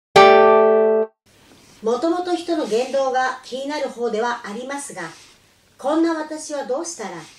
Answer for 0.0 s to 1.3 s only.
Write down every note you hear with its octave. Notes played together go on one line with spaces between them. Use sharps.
A3 G4 D5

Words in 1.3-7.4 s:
もともと人の言動が気になる方ではありますがこんな私はどうしたら